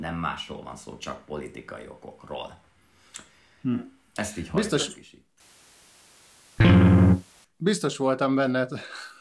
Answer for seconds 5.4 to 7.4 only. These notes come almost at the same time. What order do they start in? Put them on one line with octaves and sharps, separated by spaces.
A2 F3 F#2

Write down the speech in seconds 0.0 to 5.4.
nem másról van szó, csak politikai okokról. Hm. Ezt így biztos, is itt.